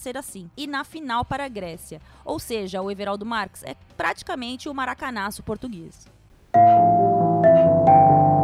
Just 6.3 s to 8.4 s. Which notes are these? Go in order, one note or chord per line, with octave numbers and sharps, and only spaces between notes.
A2 F5
A#1
G3
E3
F2 E5
G1
G1 G5
D3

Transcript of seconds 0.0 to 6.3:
ser assim. E na final para a Grécia. Ou seja, o Everaldo Marques é praticamente o maracanaço português.